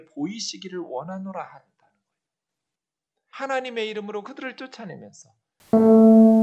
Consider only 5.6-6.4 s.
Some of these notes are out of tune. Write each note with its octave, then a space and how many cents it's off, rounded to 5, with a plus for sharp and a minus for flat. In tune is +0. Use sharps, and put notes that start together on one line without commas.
A3 +20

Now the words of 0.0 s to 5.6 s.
보이시기를 원하노라 한다는 거예요. 하나님의 이름으로 그들을 쫓아내면서